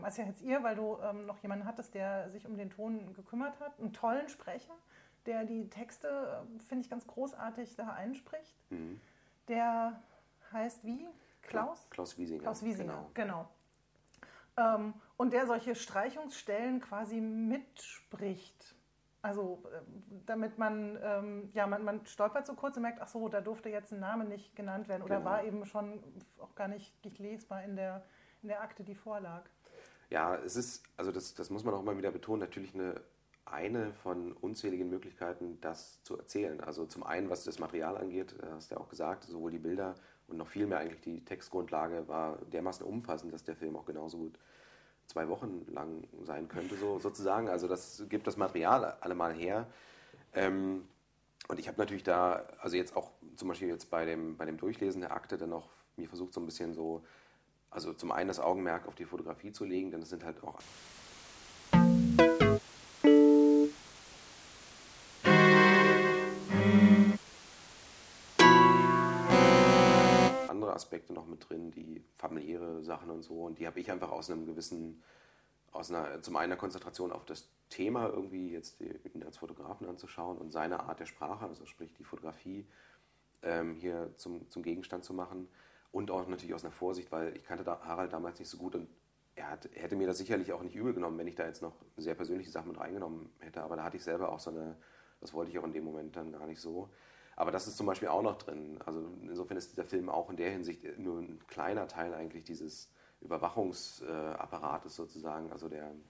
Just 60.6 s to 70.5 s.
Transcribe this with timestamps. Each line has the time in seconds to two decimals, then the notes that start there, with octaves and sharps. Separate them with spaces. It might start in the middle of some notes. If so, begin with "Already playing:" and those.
61.73 D#2 F3
62.19 E4 B4 E5
62.40 G#1 A3 G#4
63.04 D4 A4
65.24 D#3 G3 F#4 G4 C5
66.49 G#2 G3
68.39 B2 F3 E4 C#5 B5
69.29 C2 F#3 B3 C4